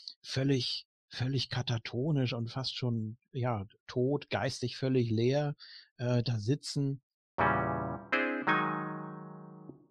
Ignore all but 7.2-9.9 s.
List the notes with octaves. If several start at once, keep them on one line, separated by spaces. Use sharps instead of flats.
E2 A#2 C#3 E3 G3 C#4
C4 D4 E4 G#4 C5
D#3 F#3 G#3 D#4 G#5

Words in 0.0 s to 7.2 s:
völlig, völlig katatonisch und fast schon, ja, tot, geistig völlig leer äh, da sitzen